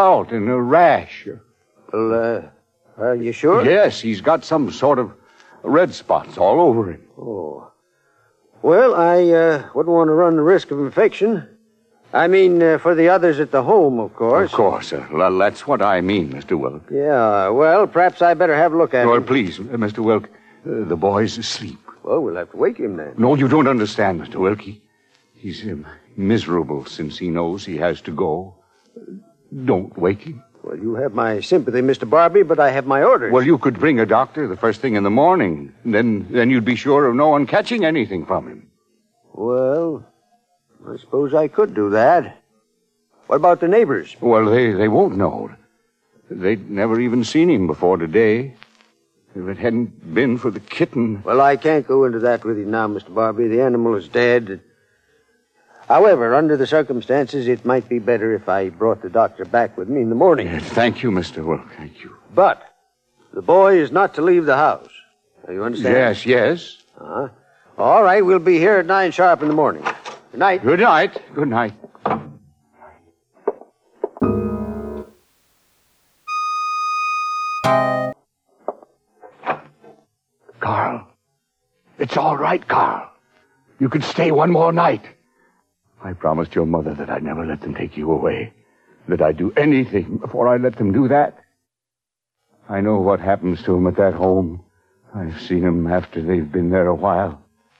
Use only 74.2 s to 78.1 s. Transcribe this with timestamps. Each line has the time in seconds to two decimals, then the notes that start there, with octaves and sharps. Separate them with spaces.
74.22 D2 G#2 A#4 D#6
76.28 D#6
77.64 C3 G#3 D#5 G5